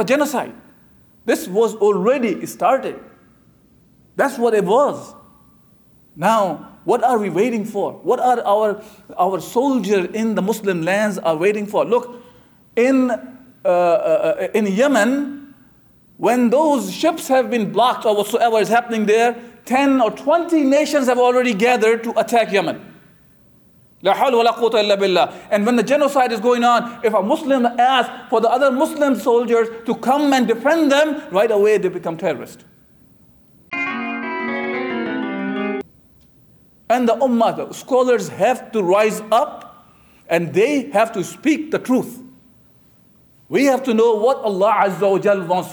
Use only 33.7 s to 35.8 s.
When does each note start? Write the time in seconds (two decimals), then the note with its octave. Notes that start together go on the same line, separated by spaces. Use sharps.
33.73 C#4 F4
33.86 A#3 F#4
33.99 F4
34.06 C#4
34.23 E4 F#4
34.40 A#3
34.48 C#4
34.56 F#4
34.63 C#4
34.73 C4 B4
34.90 A#3 E4
35.06 A3 C4
35.23 G3 G4
35.39 C4
35.48 G#3
35.56 G4